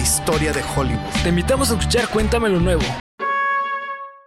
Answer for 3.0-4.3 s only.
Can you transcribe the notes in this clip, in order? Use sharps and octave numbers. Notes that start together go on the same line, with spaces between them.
C#5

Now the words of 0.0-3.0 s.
historia de Hollywood. Te invitamos a escuchar Cuéntamelo Nuevo,